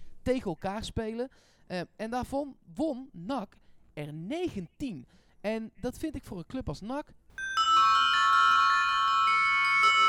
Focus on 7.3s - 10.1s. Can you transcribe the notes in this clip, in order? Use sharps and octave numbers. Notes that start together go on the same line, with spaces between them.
G6
E6
C#6
F6
A6
F6
C#6
A6
F6
E6
C#7
C#7
C#7
E6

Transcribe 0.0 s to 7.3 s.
tegen elkaar spelen. En daarvan won NAC er 19. En dat vind ik voor een club als NAC